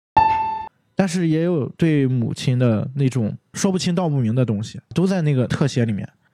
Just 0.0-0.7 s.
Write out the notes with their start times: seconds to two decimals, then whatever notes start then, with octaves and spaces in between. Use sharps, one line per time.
0.17 A5